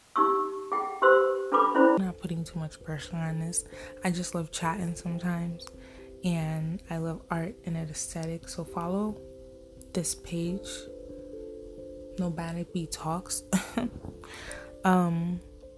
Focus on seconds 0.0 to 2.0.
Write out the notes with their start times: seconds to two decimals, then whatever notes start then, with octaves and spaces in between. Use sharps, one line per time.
0.16 D#4 G4 C#6 E6
0.72 G#4 G5
1.02 G4 B4 C5 C6 E6
1.52 D4 A4 B4 B5 D6
1.75 C#4 E4 C5 D5 B5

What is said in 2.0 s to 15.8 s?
not putting too much pressure on this. I just love chatting sometimes, and I love art and aesthetic. So follow this page, No Nomadic Bee Talks, um,